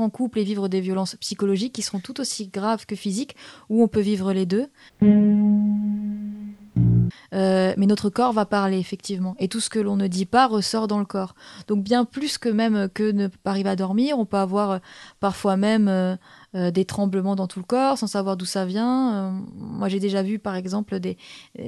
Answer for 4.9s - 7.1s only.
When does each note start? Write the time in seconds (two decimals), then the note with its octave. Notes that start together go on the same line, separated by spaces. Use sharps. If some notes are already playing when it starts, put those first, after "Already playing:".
5.02 G#3
6.76 A#1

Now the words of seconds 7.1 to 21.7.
euh, mais notre corps va parler effectivement. Et tout ce que l'on ne dit pas ressort dans le corps. Donc bien plus que même que ne pas arriver à dormir, on peut avoir euh, parfois même euh, des tremblements dans tout le corps sans savoir d'où ça vient. moi j'ai déjà vu par exemple des,